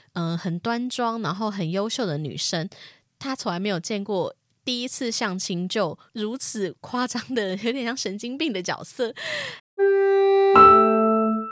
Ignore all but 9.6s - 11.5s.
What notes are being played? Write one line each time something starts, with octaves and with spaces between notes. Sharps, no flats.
G4
A3 E6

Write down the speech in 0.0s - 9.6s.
嗯很端庄然后很优秀的女生，他从来没有见过。第一次相亲就如此夸张的，有点像神经病的角色。